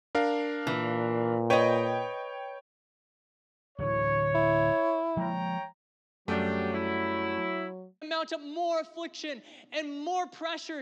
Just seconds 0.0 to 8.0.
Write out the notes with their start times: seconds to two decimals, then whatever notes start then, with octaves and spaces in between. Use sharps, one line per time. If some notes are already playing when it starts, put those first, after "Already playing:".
0.15 D4 A#4 F5
0.67 A#2 E3
1.50 B4 C#5 D#5 G5
3.78 D1 D3 E3 C#5
4.35 E4
5.17 F3 G#3 A#3 C#5 G5 A#5
6.28 F#2 F#3 G3 A3 D4 G4
6.74 E4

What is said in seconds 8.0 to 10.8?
to mount up more affliction and more pressure